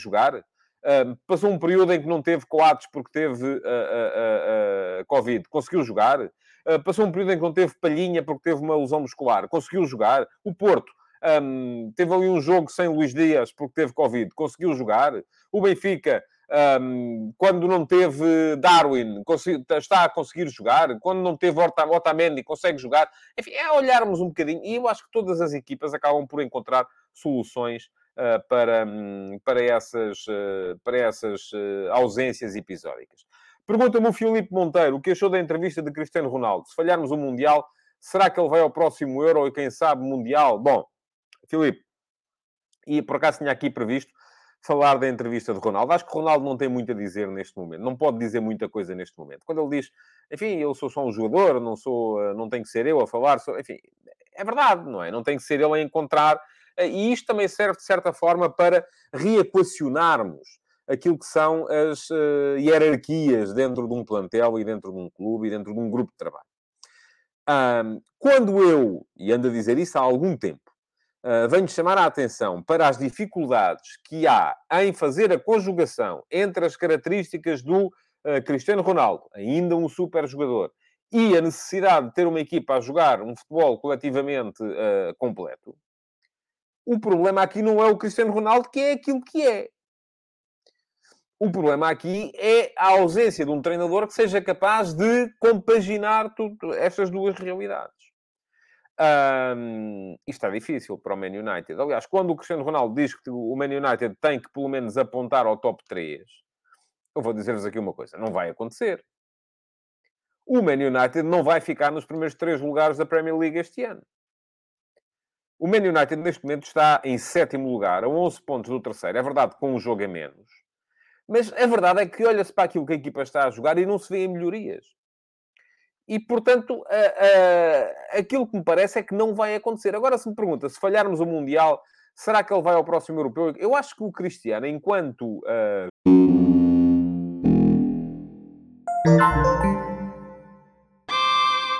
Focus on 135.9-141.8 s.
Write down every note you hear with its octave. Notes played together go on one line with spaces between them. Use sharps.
F#2
F2
E1
F5
E3 A#4 D5
A5 A#5 C6 E6 F#6 A6
B1 D3
C5
G3 A5
C5 D6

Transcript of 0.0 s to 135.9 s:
jogar? Uh, passou um período em que não teve coates porque teve uh, uh, Covid. Conseguiu jogar? passou um período em que não teve palhinha porque teve uma lesão muscular. Conseguiu jogar? O Porto um, teve ali um jogo sem Luís Dias porque teve Covid. Conseguiu jogar? O Benfica Um, quando não teve Darwin, está a conseguir jogar. Quando não teve Otamendi, consegue jogar. Enfim, é olharmos um bocadinho. E eu acho que todas as equipas acabam por encontrar soluções uh, para, um, para essas, uh, para essas uh, ausências episódicas. Pergunta-me o Filipe Monteiro o que achou da entrevista de Cristiano Ronaldo. Se falharmos o Mundial, será que ele vai ao próximo Euro e quem sabe Mundial? Bom, Filipe, e por acaso tinha aqui previsto falar da entrevista de Ronaldo. Acho que Ronaldo não tem muito a dizer neste momento. Não pode dizer muita coisa neste momento. Quando ele diz, enfim, eu sou só um jogador, não sou, eh, não tem que ser eu a falar, sou... enfim, é verdade, não é? Não tem que ser ele a encontrar. Eh, e isto também serve, de certa forma, para reequacionarmos aquilo que são as uh, hierarquias dentro de um plantel e dentro de um clube e dentro de um grupo de trabalho. Um, quando eu, e ando a dizer isso há algum tempo, uh, venho chamar a atenção para as dificuldades que há em fazer a conjugação entre as características do uh, Cristiano Ronaldo, ainda um super jogador, e a necessidade de ter uma equipa a jogar um futebol coletivamente uh, completo, o problema aqui não é o Cristiano Ronaldo, que é aquilo que é. O problema aqui é a ausência de um treinador que seja capaz de compaginar tudo, estas duas realidades. Um, isto está difícil para o Man United. Aliás, quando o Cristiano Ronaldo diz que o Man United tem que pelo menos apontar ao top 3, eu vou dizer-vos aqui uma coisa: não vai acontecer. O Man United não vai ficar nos primeiros três lugares da Premier League este ano. O Man United, neste momento, está em sétimo lugar, a 11 pontos do terceiro. É verdade, com um jogo a menos. Mas a verdade é que olha-se para aquilo que a equipa está a jogar e não se vê em melhorias. E, portanto, aquilo que me parece é que não vai acontecer. Agora, se me pergunta, se falharmos o Mundial, será que ele vai ao próximo Europeu? Eu acho que o Cristiano, enquanto uh,